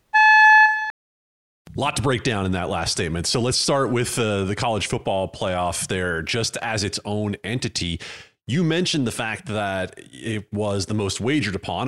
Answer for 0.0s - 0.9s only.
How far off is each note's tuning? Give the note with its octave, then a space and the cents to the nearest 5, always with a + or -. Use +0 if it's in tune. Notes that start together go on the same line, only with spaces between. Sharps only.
A5 -35